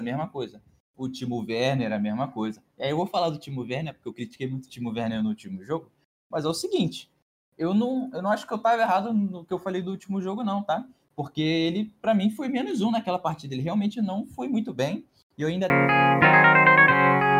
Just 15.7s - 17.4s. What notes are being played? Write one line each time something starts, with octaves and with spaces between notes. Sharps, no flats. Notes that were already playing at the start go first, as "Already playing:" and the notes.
Already playing: C#3 F3 A#3
G#4
D#3 F#3 C4 D#4 F4
G#4
A#4
C5
C5
C#5
C#3 F#3 C#4 C5
G#4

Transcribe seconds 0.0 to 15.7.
mesma coisa. O Timo Werner, a mesma coisa. E aí eu vou falar do Timo Werner, porque eu critiquei muito o Timo Werner no último jogo. Mas é o seguinte, eu não, eu não acho que eu estava errado no que eu falei do último jogo, não, tá? Porque ele, para mim, foi menos um naquela partida. Ele realmente não foi muito bem. E eu ainda